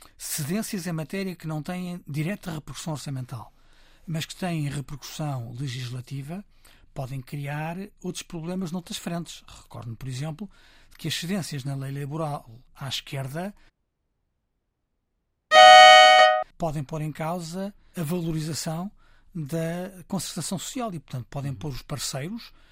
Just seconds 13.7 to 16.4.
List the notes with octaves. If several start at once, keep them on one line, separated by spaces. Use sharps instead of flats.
D#5 F#5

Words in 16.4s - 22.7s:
podem pôr em causa a valorização da concertação social e, portanto, podem pôr os parceiros,